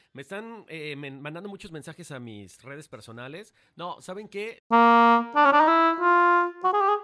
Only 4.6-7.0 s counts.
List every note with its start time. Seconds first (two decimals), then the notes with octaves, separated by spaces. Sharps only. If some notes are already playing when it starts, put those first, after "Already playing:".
4.72 A#3
5.36 D4
5.45 C#4
5.53 D4
5.61 D#4
5.68 E4
6.00 F4
6.64 F#4
6.73 G#4
6.81 G4
6.88 G#4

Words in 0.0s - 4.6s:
Me están eh, mandando muchos mensajes a mis redes personales. No, ¿saben qué?